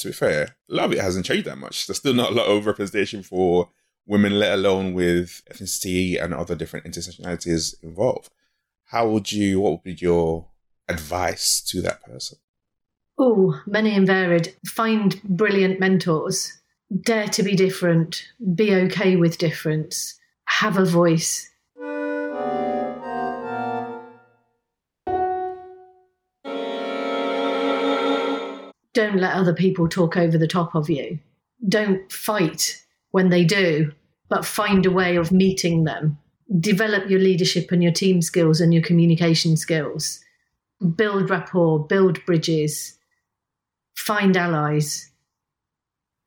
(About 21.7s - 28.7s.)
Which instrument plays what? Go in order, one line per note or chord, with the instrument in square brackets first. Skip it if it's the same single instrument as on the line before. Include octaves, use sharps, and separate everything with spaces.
[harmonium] D4 B4
D#2 B3 C4 G#4 D5
D#2 A#3 B3 C5 A#5
A#2 A#3 B3 A#4 A5
[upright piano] F#4
[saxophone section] G3 A3 A#3 C4 C#4